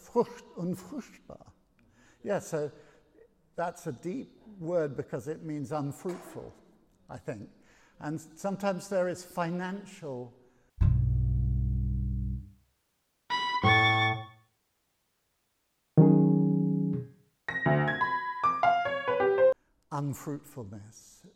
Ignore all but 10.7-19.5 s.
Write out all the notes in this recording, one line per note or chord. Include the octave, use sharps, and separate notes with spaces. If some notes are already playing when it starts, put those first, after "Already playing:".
B1 G2
B5
A2 C#6 A6
D#3 F#3 C#4 G#4
A#6
D2
G#6
B5
D6
F5
C#5
B4
G4
C5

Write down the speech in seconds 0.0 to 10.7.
Frucht. Unfruchtbar. Yeah, so that's a deep word because it means unfruitful, I think. And sometimes there is financial